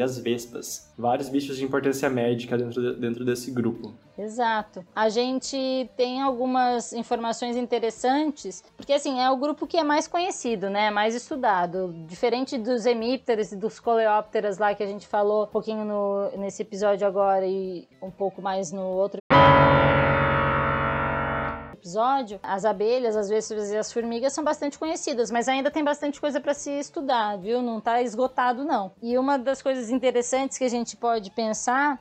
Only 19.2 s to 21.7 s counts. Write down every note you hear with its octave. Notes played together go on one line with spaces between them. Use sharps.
F#1 D2 C#4 B5 G7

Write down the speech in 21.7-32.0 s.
episódio, as abelhas, as vespas e as formigas são bastante conhecidas, mas ainda tem bastante coisa para se estudar, viu? Não tá esgotado, não. E uma das coisas interessantes que a gente pode pensar